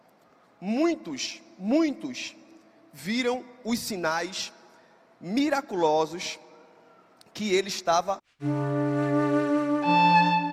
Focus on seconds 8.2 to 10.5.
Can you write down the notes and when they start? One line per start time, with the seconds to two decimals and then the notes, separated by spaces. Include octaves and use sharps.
8.42 C#3 D4
9.85 F3 A5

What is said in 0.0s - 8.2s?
muitos, muitos viram os sinais miraculosos que ele estava